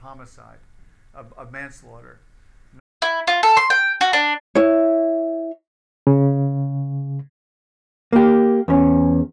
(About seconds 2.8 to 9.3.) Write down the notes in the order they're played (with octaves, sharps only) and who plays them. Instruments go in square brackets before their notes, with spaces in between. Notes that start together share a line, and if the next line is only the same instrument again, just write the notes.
[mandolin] E4
F4
A4
C6
G5
F#4
D4
[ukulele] E4 C#5
[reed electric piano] C#3
[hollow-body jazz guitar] A#3 G4
E2 C#4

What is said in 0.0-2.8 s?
homicide, of, of manslaughter. In